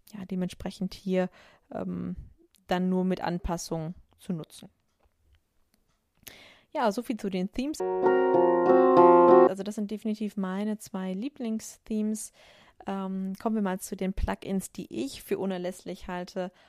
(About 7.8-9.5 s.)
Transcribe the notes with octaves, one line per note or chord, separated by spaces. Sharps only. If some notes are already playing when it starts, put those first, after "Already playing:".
Already playing: F#3 A#4
C4 F#4 A#4
F3
C4 F#4
F3
C4 F#4